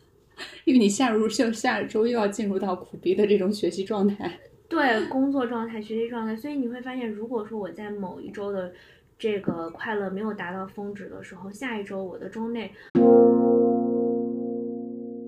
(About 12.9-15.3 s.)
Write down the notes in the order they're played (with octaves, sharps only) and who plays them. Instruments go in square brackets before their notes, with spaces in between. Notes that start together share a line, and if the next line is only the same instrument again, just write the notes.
[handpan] A#3 C4 F4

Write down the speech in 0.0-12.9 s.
因为你下入就下周又要进入到苦逼的这种学习状态， 对工作状态、学习状态，所以你会发现，如果说我在某一周的。这个快乐没有达到峰值的时候，下一周我的周内